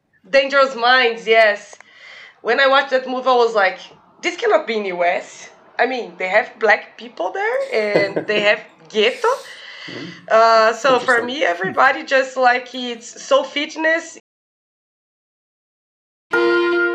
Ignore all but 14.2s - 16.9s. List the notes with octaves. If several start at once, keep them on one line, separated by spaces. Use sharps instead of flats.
F4 A#4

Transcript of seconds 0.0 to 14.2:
Dangerous Minds, yes. When I watched that movie, I was like, this cannot be in the US. I mean, they have black people there and they have ghetto. Uh, so for me, everybody just like it's so fitness,